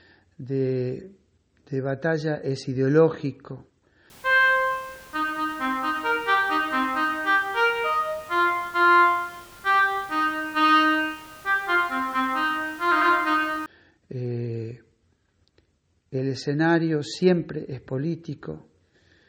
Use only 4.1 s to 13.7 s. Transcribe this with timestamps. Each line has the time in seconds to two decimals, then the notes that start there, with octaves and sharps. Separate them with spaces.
4.25 C5
5.14 D#4
5.38 D#4
5.61 C4
5.83 D#4
6.04 A#4
6.28 G4
6.50 D#4
6.73 C4
6.95 D#4
7.26 G4
7.56 A#4
7.85 D#5
8.31 F4
8.75 F4
9.65 G4
10.11 D#4
10.55 D#4
11.46 G4
11.68 F4
11.91 C4
12.13 C4
12.35 D#4
12.80 F4
12.92 D#4
13.02 F4
13.26 D#4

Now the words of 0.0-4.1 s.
de de batalla es ideológico,